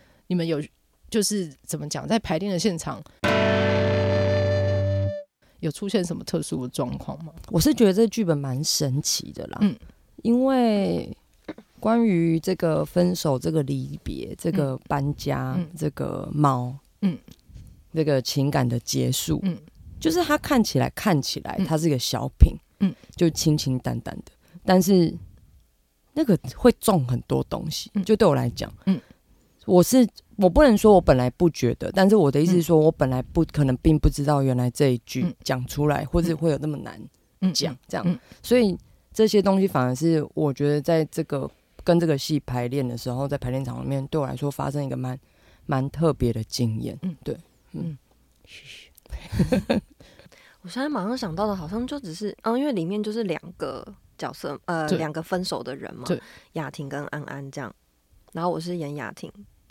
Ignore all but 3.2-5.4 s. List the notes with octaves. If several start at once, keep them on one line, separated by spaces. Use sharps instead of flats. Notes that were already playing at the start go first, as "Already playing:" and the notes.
G2 B2 A3 D5 D#5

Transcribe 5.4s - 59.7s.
有出现什么特殊的状况吗？我是觉得这剧本蛮神奇的啦，嗯，因为关于这个分手、这个离别、这个搬家、嗯、这个猫，嗯，这个情感的结束，嗯，就是它看起来看起来它是一个小品，嗯，就清清淡淡的，但是。那个会重很多东西，就对我来讲，嗯，我是我不能说我本来不觉得，但是我的意思是说，我本来不可能并不知道原来这一句讲出来，或者会有那么难讲，这样，所以这些东西反而是我觉得在这个跟这个戏排练的时候，在排练场里面，对我来说发生一个蛮蛮特别的经验，嗯，对，嗯，嘘我现在马上想到的，好像就只是，嗯，因为里面就是两个。角色呃，两个分手的人嘛，雅婷跟安安这样，然后我是演雅婷，